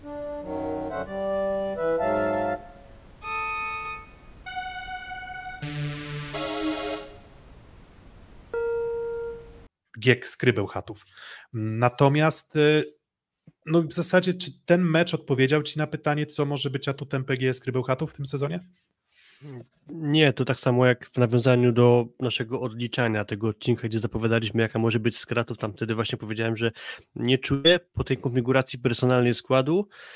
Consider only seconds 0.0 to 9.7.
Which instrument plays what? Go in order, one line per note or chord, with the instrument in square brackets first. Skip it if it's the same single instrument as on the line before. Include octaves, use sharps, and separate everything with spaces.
[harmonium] D4
F#2 D#3 F#3
F#2 D3 C#4 C5 E5 F#5
G3 D5
E3 B4 E5
G#2 F#3 E5 F5 A5
[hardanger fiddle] A4 D#6
[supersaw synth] F#5
D3
D#4 G#4 C#5 E5 F5
[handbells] A#4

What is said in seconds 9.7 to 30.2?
Giek skrybeł chatów. Natomiast y, no w zasadzie, czy ten mecz odpowiedział Ci na pytanie, co może być atutem PGS skrybeł chatów w tym sezonie? Nie, to tak samo jak w nawiązaniu do naszego odliczania tego odcinka, gdzie zapowiadaliśmy, jaka może być skratów, tam wtedy właśnie powiedziałem, że nie czuję po tej konfiguracji personalnej składu,